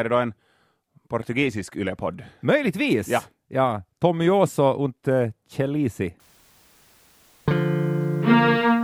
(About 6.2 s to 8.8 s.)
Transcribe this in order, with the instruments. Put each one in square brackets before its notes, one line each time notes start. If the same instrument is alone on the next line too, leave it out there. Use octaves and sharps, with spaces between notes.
[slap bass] D3 F3
[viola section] A#3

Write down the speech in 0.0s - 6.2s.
är det då en portugisisk ylepodd. Möjligtvis. Ja. ja. Uh, Chelisi.